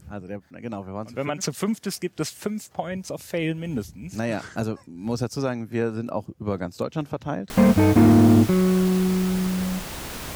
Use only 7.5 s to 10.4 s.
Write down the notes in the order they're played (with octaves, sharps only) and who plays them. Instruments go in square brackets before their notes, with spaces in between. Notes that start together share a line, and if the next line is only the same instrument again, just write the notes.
[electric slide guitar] G3 A3 A#3 C5
G2 D#4 A4
G#2 A3 A#3 D#4 F4
F#3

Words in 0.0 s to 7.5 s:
Also der, na genau, wir waren Und wenn man zu fünft ist, gibt es fünf Points of Fail mindestens. Naja, also muss dazu sagen, wir sind auch über ganz Deutschland verteilt.